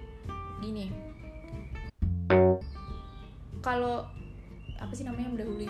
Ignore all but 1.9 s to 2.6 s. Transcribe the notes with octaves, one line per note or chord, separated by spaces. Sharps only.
F2
F#2